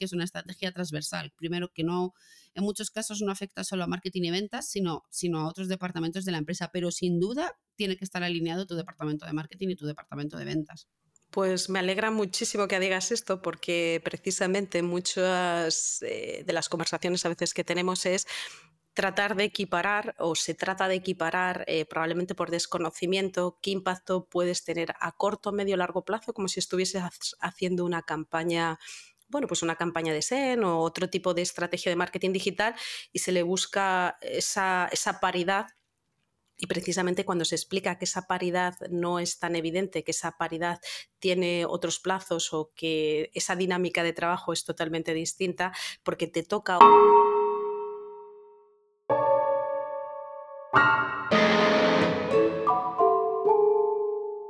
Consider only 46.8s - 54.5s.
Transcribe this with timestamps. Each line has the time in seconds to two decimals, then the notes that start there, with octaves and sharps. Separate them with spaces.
46.81 G#4 A#5 C#6 E6
49.10 C#5 D5 A5
50.73 A5 C6 C#6 E6 F6 A#6
51.31 F2 G#3 A3 D#5
52.01 B4
52.31 E3 A4 C#5
52.67 F#5 B5 D6
52.98 G4 A4 F5 C6
53.45 G#4 A4 G#5 A5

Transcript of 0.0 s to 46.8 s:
es una estrategia transversal. Primero, que no, en muchos casos no afecta solo a marketing y ventas, sino, sino a otros departamentos de la empresa, pero sin duda tiene que estar alineado tu departamento de marketing y tu departamento de ventas. Pues me alegra muchísimo que digas esto porque precisamente muchas eh, de las conversaciones a veces que tenemos es tratar de equiparar o se trata de equiparar eh, probablemente por desconocimiento qué impacto puedes tener a corto, medio, largo plazo como si estuvieses haciendo una campaña bueno, pues una campaña de SEN o otro tipo de estrategia de marketing digital y se le busca esa, esa paridad y precisamente cuando se explica que esa paridad no es tan evidente, que esa paridad tiene otros plazos o que esa dinámica de trabajo es totalmente distinta, porque te toca